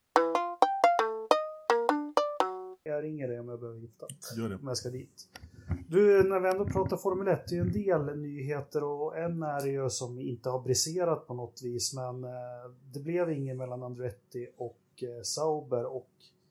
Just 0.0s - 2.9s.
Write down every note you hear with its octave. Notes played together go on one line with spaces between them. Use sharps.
E3
F4
G5
F5
A3
D#5
A#3
D4
D5
F#3